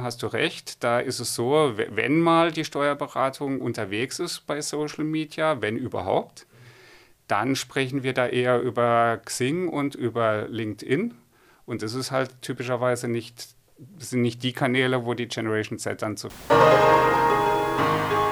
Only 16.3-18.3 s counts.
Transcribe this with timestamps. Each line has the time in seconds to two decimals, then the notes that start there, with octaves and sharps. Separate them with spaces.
16.50 F1 D#2 D#3 A#4 D5
16.60 C5 D#5
16.71 G#4 C5
16.82 A#4
16.93 A#4
17.14 A#4
17.30 G#4
17.46 G#4
17.78 G#1 G#2 D#3
18.10 G#4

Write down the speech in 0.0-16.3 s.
hast du recht. Da ist es so, wenn mal die Steuerberatung unterwegs ist bei Social Media, wenn überhaupt, dann sprechen wir da eher über Xing und über LinkedIn. Und das ist halt typischerweise nicht sind nicht die Kanäle, wo die Generation Z dann zu